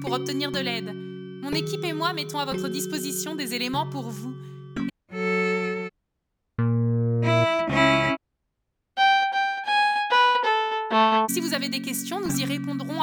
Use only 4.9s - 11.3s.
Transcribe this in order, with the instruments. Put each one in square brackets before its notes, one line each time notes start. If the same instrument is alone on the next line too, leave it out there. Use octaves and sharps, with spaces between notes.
[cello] F#3 A4
[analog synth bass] A#2
[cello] E4
[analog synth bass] C#2 [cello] C#4 E4
[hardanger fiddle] G5
G5
G#5
B4
A4
A3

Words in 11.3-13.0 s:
si vous avez des questions, nous y répondrons